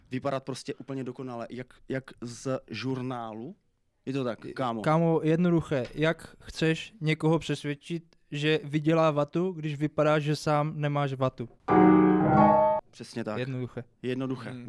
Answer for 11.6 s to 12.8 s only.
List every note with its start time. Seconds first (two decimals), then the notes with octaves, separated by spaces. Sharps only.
11.68 D#2 F#3 F#4 G#4 F#5 D6
12.20 C#2 G#2 D#3
12.37 D#5 G#5 A5 C#6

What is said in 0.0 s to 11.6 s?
vypadat prostě úplně dokonale, jak, jak z žurnálu. Je to tak, kámo. Kámo, jednoduché. Jak chceš někoho přesvědčit, že vydělá vatu, když vypadá, že sám nemáš vatu?